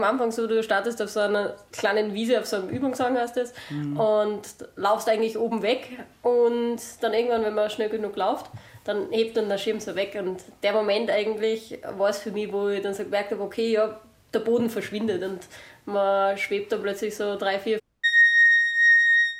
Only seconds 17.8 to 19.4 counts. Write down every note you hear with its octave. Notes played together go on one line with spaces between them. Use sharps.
A#6